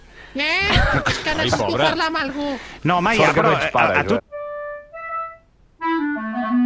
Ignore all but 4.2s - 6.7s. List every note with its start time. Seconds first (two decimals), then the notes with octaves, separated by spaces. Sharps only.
4.31 D5
4.93 E5
5.09 E5
5.80 E4
5.98 D4
6.16 A3
6.34 B3
6.42 A3
6.49 B3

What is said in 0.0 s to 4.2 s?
Eh? és que necessito pobre. parlar amb algú No, home, Sort ja, que però no ets pare, a, a tu Joel.